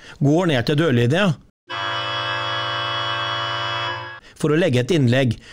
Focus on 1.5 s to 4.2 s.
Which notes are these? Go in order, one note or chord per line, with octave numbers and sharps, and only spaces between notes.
G2 A#2 C5 B5 C#6 G#6